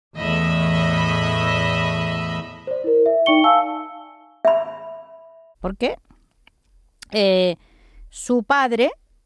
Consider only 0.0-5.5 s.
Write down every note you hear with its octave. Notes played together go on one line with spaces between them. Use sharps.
E2 A2 D#5 E5 B5
C5 D5
E4 A#4
E5
D#4 D5 G5 C#6 C#7 G7
F5 G#5 A5 E6
E5 B5